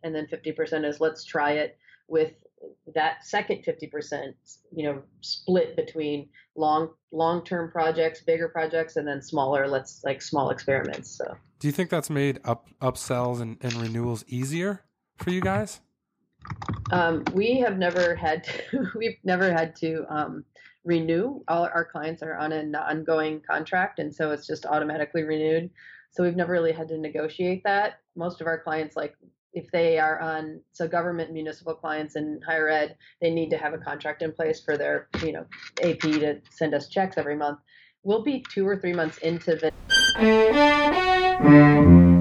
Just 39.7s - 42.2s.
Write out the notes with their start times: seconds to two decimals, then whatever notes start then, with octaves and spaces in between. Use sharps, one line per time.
39.91 G6
40.20 A3
40.54 D4
40.93 F#4
41.43 D3
41.85 F2